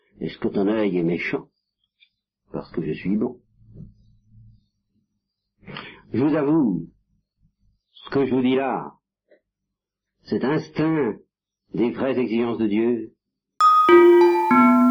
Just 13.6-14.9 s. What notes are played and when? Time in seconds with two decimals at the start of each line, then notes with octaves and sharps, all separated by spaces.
13.61 D#6
13.89 F4
14.21 A5
14.51 B3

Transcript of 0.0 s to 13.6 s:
Est-ce que ton œil est méchant Parce que je suis bon? Je vous avoue, ce que je vous dis là, cet instinct des vraies exigences de Dieu,